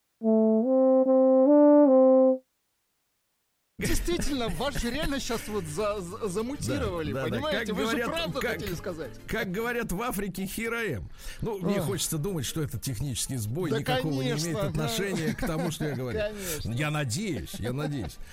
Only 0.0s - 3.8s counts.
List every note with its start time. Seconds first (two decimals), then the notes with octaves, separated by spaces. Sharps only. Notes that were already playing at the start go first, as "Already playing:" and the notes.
0.24 A3
0.65 C4
1.06 C4
1.47 D4
1.88 C4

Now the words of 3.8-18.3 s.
г- действительно вас же реально сейчас вот за- за- замутировали, Да, да, да. понимаете? Как Вы говорят, же правду как- хотели сказать. Как говорят в Африке, хироэм. Ну, мне Ох. хочется думать, что это технический сбой Да, никакого конечно, не имеет да. отношения к тому, что я говорю. Конечно. Я надеюсь, я надеюсь.